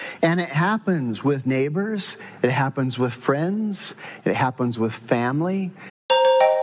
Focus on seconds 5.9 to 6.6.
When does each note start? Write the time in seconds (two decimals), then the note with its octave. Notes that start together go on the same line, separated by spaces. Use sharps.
6.10 C5 A#5
6.25 C5
6.40 D#5 G5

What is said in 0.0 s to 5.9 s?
And it happens with neighbors. It happens with friends. It happens with family.